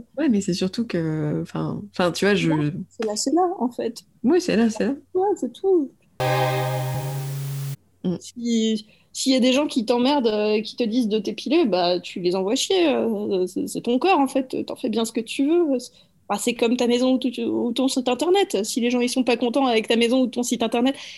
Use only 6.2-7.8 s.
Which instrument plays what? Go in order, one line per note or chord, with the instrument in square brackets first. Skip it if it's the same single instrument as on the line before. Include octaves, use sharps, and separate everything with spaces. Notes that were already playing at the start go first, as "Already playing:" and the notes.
Already playing: [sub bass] C3 [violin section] D#4 G4 C5 D#5 G#5
[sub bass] C#3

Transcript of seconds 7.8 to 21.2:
Mm. Si s'il y a des gens qui t'emmerdent, euh, qui te disent de t'épiler, bah tu les envoies chier. Euh, c'est ton corps en fait. T'en fais bien ce que tu veux. Bah, c'est comme ta maison ou, ton site internet. Si les gens ils sont pas contents avec ta maison ou ton site internet,